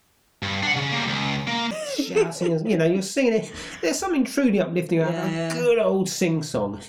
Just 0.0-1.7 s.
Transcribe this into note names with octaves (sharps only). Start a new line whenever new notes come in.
G2
D4 F#5
C#3
G3 A#3
C#2
A#3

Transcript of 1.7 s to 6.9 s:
shouting, and, you know, you're singing it. There's something truly uplifting about Yeah, yeah. a good old sing song.